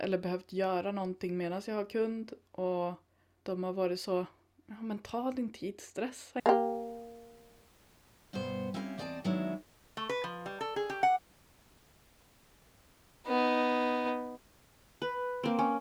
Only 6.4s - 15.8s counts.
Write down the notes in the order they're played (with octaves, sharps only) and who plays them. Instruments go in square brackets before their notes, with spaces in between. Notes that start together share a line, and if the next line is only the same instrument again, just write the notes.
[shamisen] A#3 G4
[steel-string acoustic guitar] G2 B2 B3 C5
C4 C#4 E4 G4 E5 F5
E2 C4 D5 D#5 G5 A5
D#3 F#3 G#3 B3 D4 E4
[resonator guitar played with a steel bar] A3
B4
F3
G3
A4
G#4
G4
F#5
[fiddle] B3 D#4
[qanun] B4
A#3 C4
C#4